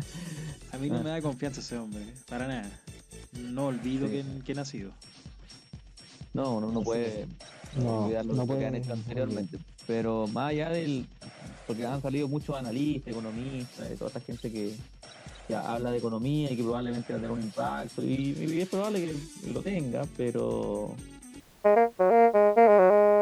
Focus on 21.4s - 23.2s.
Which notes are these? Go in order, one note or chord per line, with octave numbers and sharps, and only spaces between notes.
G#3
A#3
F#3
A#3
G#3
A#3
G#3
F#3
G#3